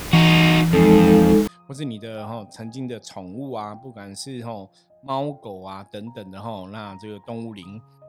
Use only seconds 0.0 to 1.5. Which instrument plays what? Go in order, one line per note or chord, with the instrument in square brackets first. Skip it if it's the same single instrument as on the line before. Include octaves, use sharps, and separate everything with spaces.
[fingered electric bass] E3 [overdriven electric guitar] D#4 F#4
[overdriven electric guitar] F2 [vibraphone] G#3 D#4 A4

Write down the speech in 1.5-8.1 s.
或是你的哈曾经的宠物啊，不管是哈猫狗啊等等的哈，那这个动物灵